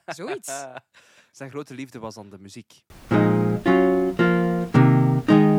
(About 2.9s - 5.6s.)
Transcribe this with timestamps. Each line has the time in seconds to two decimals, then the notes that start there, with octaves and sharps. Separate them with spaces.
3.11 A#2 F3 G#3 D#4
3.66 F#3 C#4 F4
4.19 F3 A#3 F4
4.74 C3 D#3 A#3
5.28 D#3 G#3 D#4